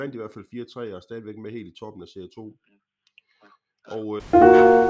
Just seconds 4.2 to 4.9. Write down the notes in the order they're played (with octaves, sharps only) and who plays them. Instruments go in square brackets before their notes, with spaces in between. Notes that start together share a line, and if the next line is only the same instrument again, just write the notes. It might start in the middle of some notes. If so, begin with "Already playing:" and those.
[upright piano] F4
[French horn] A#3 [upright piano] F#4